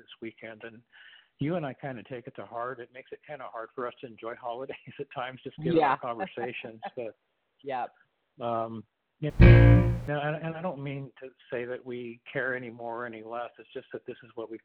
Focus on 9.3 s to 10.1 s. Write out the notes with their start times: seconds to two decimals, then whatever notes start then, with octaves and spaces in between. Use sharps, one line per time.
9.40 A#1 A#2 F3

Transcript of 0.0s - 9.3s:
this weekend, and you and I kind of take it to heart. It makes it kind of hard for us to enjoy holidays at times, just given yeah. our conversations. but yep. um, you